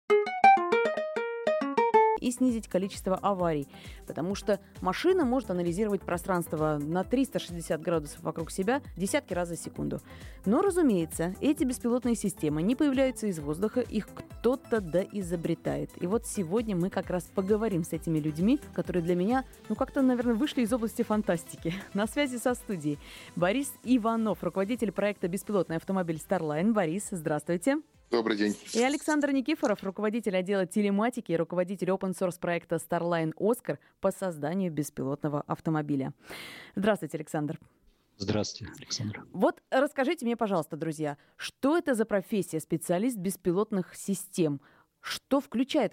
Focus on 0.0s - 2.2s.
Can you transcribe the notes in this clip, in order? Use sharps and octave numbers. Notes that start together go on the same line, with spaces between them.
G#4
F#5
G5
F4
A#4
D#5
D#5
A#4
D#5
C#4
A#4
A4